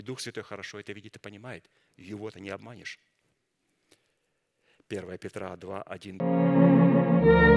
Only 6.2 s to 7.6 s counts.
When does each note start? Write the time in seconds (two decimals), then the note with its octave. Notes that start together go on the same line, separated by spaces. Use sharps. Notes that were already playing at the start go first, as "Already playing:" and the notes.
Already playing: C#3 F3 A#3 C#4
7.23 D2 D3 F3 A#4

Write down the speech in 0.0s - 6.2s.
Дух Святой хорошо это видит и понимает. Его-то не обманешь. 1 Петра 2, 1,